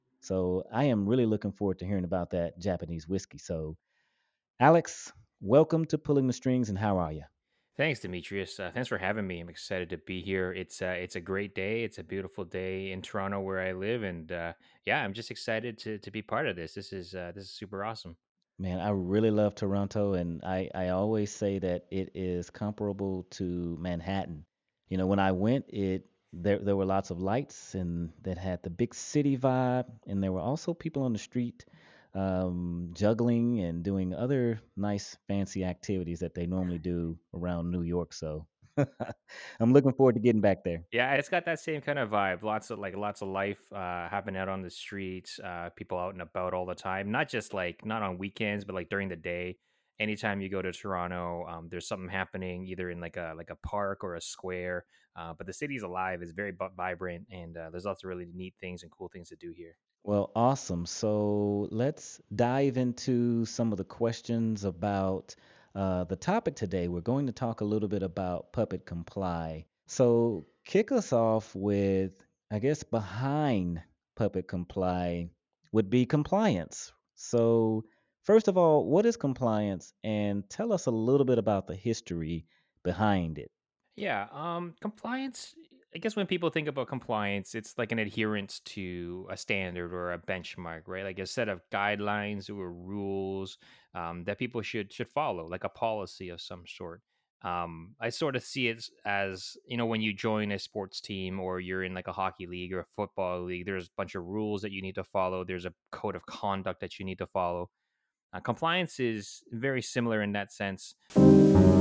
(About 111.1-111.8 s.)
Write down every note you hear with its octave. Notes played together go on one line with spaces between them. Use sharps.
F2 D3 G3 C4 D#4
F#2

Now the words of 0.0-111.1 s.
So I am really looking forward to hearing about that Japanese whiskey. So, Alex, welcome to Pulling the Strings, and how are you? Thanks, Demetrius. Uh, thanks for having me. I'm excited to be here. It's uh, it's a great day. It's a beautiful day in Toronto where I live, and uh, yeah, I'm just excited to to be part of this. This is uh, this is super awesome. Man, I really love Toronto, and I I always say that it is comparable to Manhattan. You know, when I went, it there there were lots of lights and that had the big city vibe, and there were also people on the street um, juggling and doing other nice fancy activities that they normally do around New York. So I'm looking forward to getting back there. Yeah, it's got that same kind of vibe. Lots of like lots of life uh, happening out on the streets. Uh, people out and about all the time. Not just like not on weekends, but like during the day. Anytime you go to Toronto, um, there's something happening either in like a like a park or a square. Uh, but the city's alive. It's very vibrant, and uh, there's lots of really neat things and cool things to do here. Well, awesome. So let's dive into some of the questions about uh, the topic today. We're going to talk a little bit about Puppet Comply. So, kick us off with, I guess, behind Puppet Comply would be compliance. So, first of all, what is compliance? And tell us a little bit about the history behind it. Yeah, um, compliance. I guess when people think about compliance, it's like an adherence to a standard or a benchmark, right? Like a set of guidelines or rules um, that people should should follow, like a policy of some sort. Um, I sort of see it as you know when you join a sports team or you're in like a hockey league or a football league. There's a bunch of rules that you need to follow. There's a code of conduct that you need to follow. Uh, compliance is very similar in that sense.